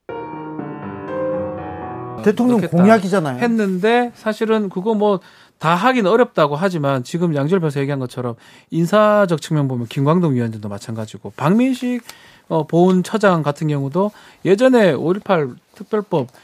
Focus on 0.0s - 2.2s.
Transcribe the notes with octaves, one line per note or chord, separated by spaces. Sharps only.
D#2 A#4
D#3
D3
G2
D#3 C5
F#2
E2
B2